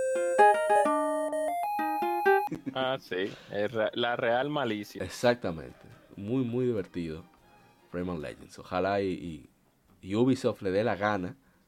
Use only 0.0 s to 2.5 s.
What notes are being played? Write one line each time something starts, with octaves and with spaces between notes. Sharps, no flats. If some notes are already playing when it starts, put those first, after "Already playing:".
Already playing: C5
F4
G#4 D#5
A#4
G#4
D5
D4 D#5
D#5
F5
G#5
D#4
F4
G4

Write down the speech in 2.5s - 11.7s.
Ah, sí. es la real malicia. Exactamente. Muy, muy divertido. Rayman Legends. Ojalá y, y- y Ubisoft le dé la gana